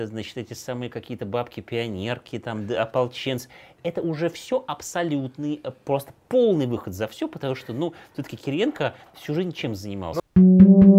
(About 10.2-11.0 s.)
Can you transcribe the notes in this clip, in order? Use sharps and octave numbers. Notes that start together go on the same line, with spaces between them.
F#3
G3
G3